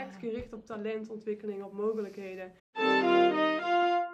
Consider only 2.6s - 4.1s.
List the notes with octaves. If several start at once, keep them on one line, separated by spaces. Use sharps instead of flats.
D#3 G3 C4 A4 A5
F4 F5
D#4 D#5
F4 F5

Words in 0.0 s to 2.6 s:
echt gericht op talentontwikkeling, op mogelijkheden.